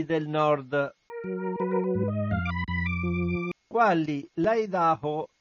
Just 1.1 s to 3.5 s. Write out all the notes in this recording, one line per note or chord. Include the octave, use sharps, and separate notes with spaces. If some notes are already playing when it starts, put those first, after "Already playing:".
Already playing: A#4
F#3
F#3 B4
A#4
B4
G#2
D#5
F2 F5
D6
B5
F2 B5
D6
F3